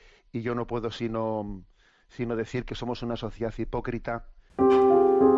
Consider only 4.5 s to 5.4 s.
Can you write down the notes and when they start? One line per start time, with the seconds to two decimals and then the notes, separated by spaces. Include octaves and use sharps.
4.59 C4 G4
4.90 F4 G#4
5.21 C4 G#4